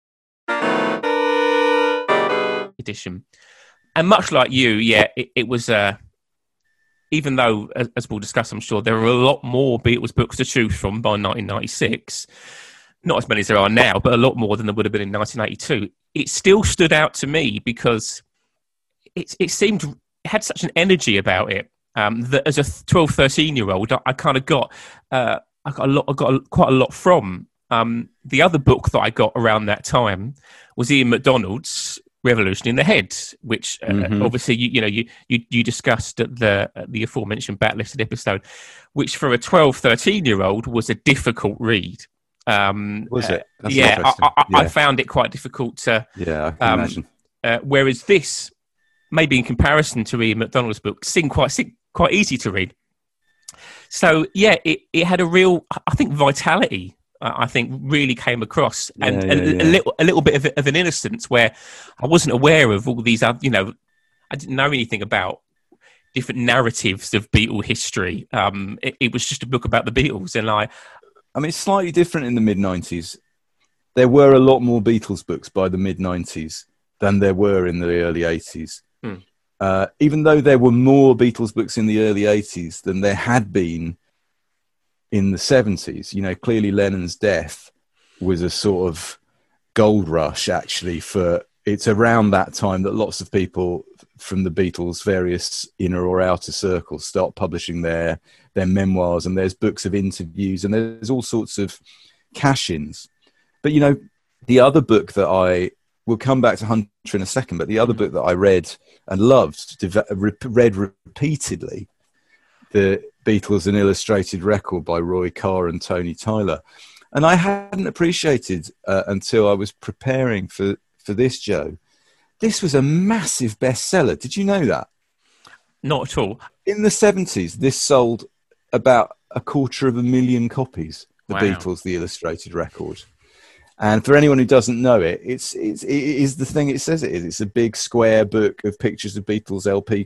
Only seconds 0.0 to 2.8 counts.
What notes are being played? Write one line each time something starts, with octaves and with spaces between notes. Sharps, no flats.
A#3 D4 F4
A2 D#3 F3 F#3 A3 B3
D4 A#4 B4
A#2 C#3 F#3 G#3 G4 D5
B2 D3 G3 D#4 G#4 B4